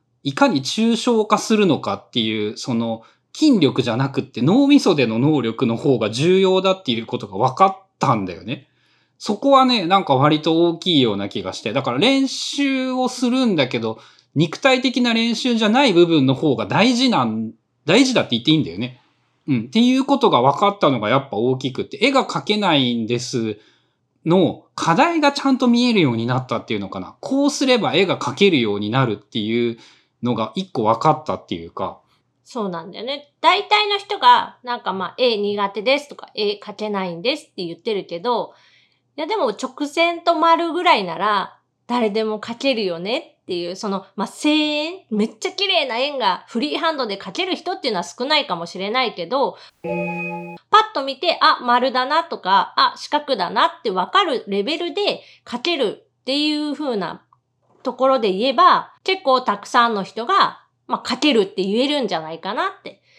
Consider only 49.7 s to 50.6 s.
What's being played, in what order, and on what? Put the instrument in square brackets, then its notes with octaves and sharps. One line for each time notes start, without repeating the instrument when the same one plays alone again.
[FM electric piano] F3 [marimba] B4 D5 [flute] G#5